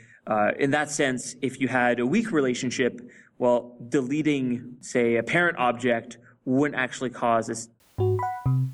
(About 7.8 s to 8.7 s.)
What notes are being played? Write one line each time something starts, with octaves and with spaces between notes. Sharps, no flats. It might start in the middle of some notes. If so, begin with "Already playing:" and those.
G#2 F#4
F#5 B5
C3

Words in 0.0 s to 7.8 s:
uh, in that sense, if you had a weak relationship, well, deleting, say, a parent object wouldn't actually cause a